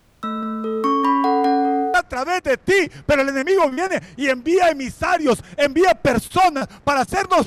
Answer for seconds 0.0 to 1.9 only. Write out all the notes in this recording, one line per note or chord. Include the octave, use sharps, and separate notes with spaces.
A3 E6
A3
A4
C#4 C#6
C#4 B5
A4 F#5
C#4 F#5
A4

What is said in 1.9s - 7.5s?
a través de ti. Pero el enemigo viene y envía emisarios, envía personas para hacernos